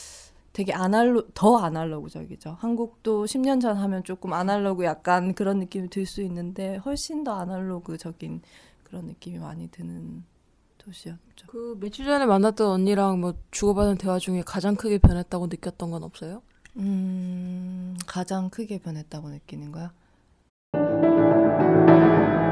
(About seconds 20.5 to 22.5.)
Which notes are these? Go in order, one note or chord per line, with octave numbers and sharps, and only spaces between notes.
A1 D4
A2 E3
A1 E4
A2 E3 D4
A1 E4
A2 E3
A1 F#4
A2 E3
A1 E4
G#2 E3
A1
E3